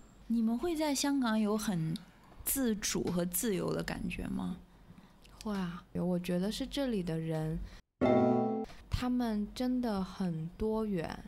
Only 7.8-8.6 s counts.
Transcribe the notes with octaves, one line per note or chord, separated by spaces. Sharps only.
B2 A3 C4 D#5 E5 G5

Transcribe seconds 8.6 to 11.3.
他们真的很多元。